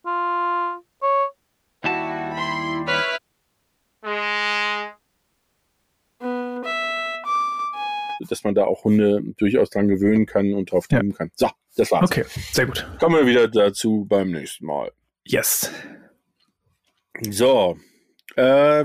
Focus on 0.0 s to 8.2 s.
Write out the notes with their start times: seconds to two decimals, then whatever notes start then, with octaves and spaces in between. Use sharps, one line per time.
0.06 F4
1.03 C#5
1.84 D#2 G3 E4 F#4 A5
2.34 B5 C6
2.87 E4 B4 C#5 F6 B6
4.04 G#3
6.22 B3
6.65 E5
7.26 D6
7.75 G#5